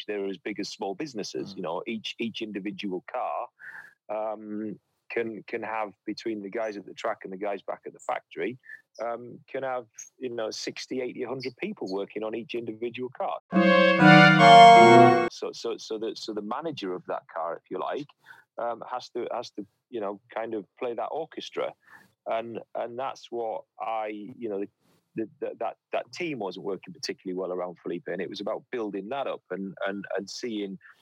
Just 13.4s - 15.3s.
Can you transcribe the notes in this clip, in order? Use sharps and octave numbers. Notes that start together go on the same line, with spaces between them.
F#3 G3 E4 C5 C#5
D#3 F#3 D#4 B4 D5 F5 F#5
A#3 C#5 F5 G#5 C6 C#6
B2 A3 F4 F#4